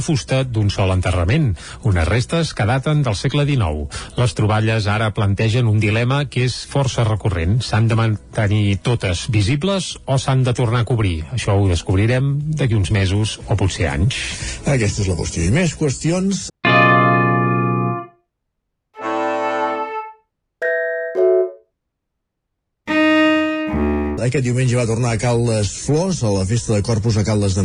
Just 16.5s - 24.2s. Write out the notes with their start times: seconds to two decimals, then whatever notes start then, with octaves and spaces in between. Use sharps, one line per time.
16.65 B1 C#3 F4 D5 D#5
19.01 A2 C4 A4 D5
20.62 B4 E5 G6 G#6 A#6
21.15 F#4 A4 C#5 E5
22.88 D#4
23.69 D2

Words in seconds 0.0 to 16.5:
fusta d'un sol enterrament, unes restes que daten del segle XIX. Les troballes ara plantegen un dilema que és força recurrent. S'han de mantenir totes visibles o s'han de tornar a cobrir? Això ho descobrirem d'aquí uns mesos o potser anys. Aquesta és la qüestió. I més qüestions.